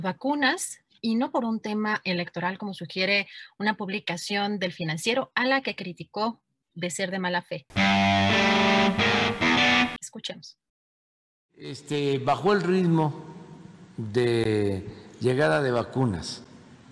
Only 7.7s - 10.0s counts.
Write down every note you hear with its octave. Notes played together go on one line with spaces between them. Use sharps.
G2
G3 A3
G#2 A#3
E2
B3 D5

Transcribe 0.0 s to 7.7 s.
vacunas y no por un tema electoral como sugiere una publicación del financiero a la que criticó de ser de mala fe.